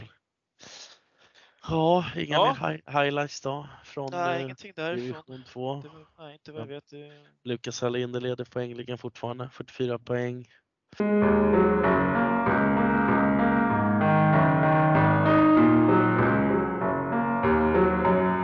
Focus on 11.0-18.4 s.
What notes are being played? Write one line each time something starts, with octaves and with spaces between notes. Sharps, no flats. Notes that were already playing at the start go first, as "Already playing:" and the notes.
Already playing: G#3
D#2
F#3
F#1
A#3
C#2
A#3
C#2
A#3
G#2
D#3
F#1
D#3
G#1
D#4
A#2
F#3
C#2
F#3
F#1
A#3
D#2
F#3
F#2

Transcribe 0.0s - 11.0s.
kul. Ja, inga Ja. mer hi- highlights då från Nej, eh, ingenting därifrån. division 2. Det var, nej, inte vad jag vet. Det, Lukas Hallinder leder poängligan fortfarande, 44 poäng.